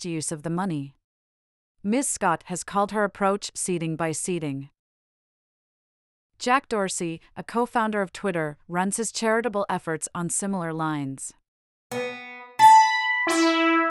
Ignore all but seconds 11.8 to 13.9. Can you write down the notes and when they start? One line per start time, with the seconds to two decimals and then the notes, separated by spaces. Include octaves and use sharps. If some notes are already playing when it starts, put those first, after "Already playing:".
11.91 B3
12.59 A5 B5
13.27 E4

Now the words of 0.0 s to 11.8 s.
use of the money. Ms. Scott has called her approach seeding by ceding. Jack Dorsey, a co founder of Twitter, runs his charitable efforts on similar lines.